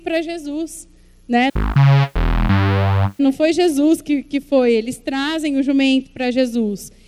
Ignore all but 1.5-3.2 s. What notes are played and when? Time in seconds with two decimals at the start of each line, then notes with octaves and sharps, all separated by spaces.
1.55 G#1
1.76 C#3
2.16 E1
2.49 G2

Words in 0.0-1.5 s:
para Jesus. Né?